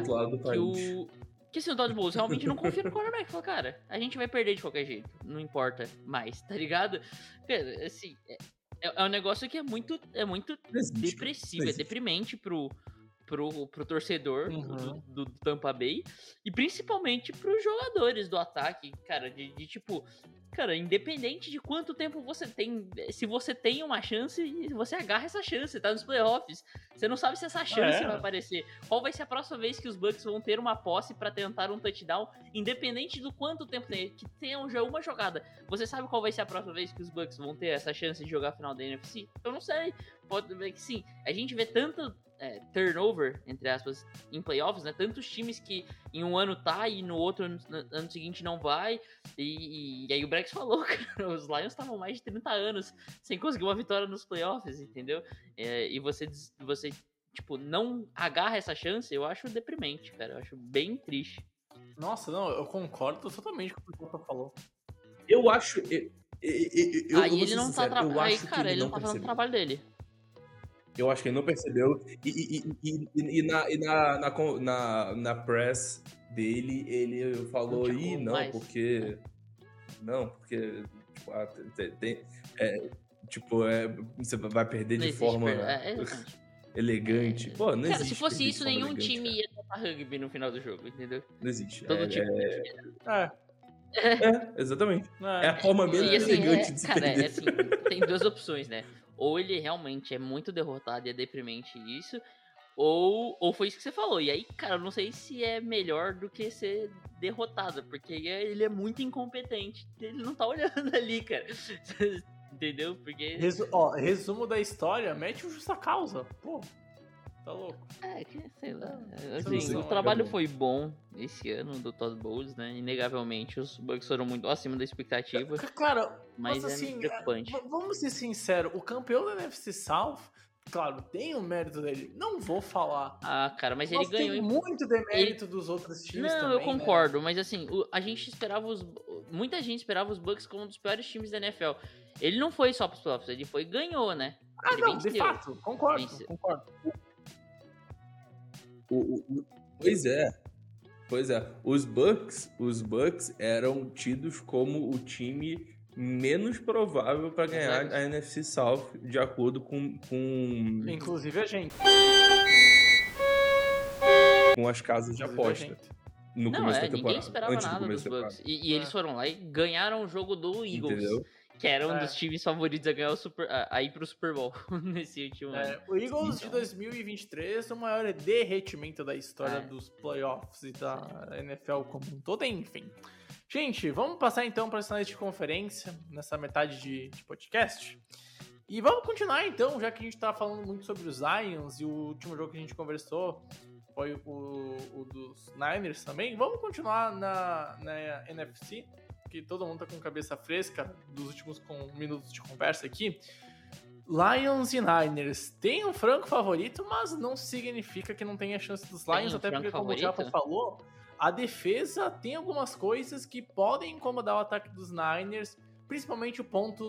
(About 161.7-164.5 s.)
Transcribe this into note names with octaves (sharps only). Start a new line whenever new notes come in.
G4 G6
B6 C#7
C#5
G4 C#5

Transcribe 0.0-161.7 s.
Que o. Que assim, o Bowles realmente não confia no quarterback. Fala, cara, a gente vai perder de qualquer jeito. Não importa mais, tá ligado? Cara, assim, é, é um negócio que é muito, é muito depressivo, é deprimente pro, pro, pro torcedor uhum. do, do, Tampa Bay e principalmente pros jogadores do ataque, cara, de, de, tipo, cara, independente de quanto tempo você tem, se você tem uma chance, você agarra essa chance, tá nos playoffs. Você não sabe se essa chance é. vai aparecer. Qual vai ser a próxima vez que os Bucks vão ter uma posse para tentar um touchdown, independente do quanto tempo tem, que tenha já uma jogada. Você sabe qual vai ser a próxima vez que os Bucks vão ter essa chance de jogar a final da NFC? Eu não sei. Pode ver que sim. A gente vê tanto é, turnover, entre aspas, em playoffs, né? Tantos times que em um ano tá e no outro ano, no ano seguinte não vai. E, e, aí o Brex falou, cara, os Lions estavam mais de 30 anos sem conseguir uma vitória nos playoffs, entendeu? É, e você, você, tipo, não agarra essa chance, eu acho deprimente, cara. Eu acho bem triste. Nossa, não, eu concordo totalmente com o que você falou. Eu acho. Eu, eu, eu, aí ele não tá trabalhando. Aí, cara, ele não tá fazendo o trabalho dele. Eu acho que ele não percebeu. E, e, e, e na, e na, na, na, na press dele, ele falou, ih, não, mais. porque. Não, porque. Tipo, ah, tem, tem, é, tipo é, você vai perder não de forma. É, é elegante. Pô, não Cara, existe. Se fosse isso, nenhum elegante, time cara. ia tocar rugby no final do jogo, entendeu? Não existe. Todo é, tipo. É, é. é, exatamente. É. é a forma menos assim, elegante de se cara, perder. Assim, tem duas opções, né? Ou ele realmente é muito derrotado e é deprimente isso, ou, ou foi isso que você falou. E aí, cara, eu não sei se é melhor do que ser derrotado, porque ele é muito incompetente. Ele não tá olhando ali, cara. Entendeu? Porque. Resu ó, resumo da história, mete o justa causa. Pô. Tá louco. É, que sei lá. Assim, o trabalho foi bom esse ano do Todd Bowles, né? Inegavelmente, os Bucks foram muito acima da expectativa. Cara, mas, mas é assim, preocupante. vamos ser sinceros, o campeão da NFC South claro, tem o mérito dele. Não vou falar. Ah, cara, mas Mas ele ganhou. tem em- muito demérito dos outros times Não, também, eu né? concordo, mas assim, o- a gente esperava os. Muita gente esperava os Bucks como um dos piores times da NFL. Ele não foi só pros playoffs, ele foi e ganhou, né? Ah, ele não, de venceu. fato, concordo, Venceu. concordo. O- o- o- pois é. Pois é. Os Bucks, os Bucks eram tidos como o time menos provável para ganhar Exato. a NFC South de acordo com, com, Inclusive a gente.